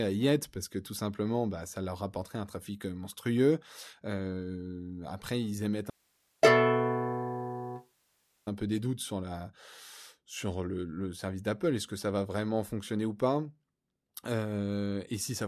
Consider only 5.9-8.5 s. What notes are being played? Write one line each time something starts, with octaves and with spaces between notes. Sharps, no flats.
B2 G#4 A4 E5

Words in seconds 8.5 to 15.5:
un peu des doutes sur la sur le, service d'Apple. Est-ce que ça va vraiment fonctionner ou pas? Euh, Et si ça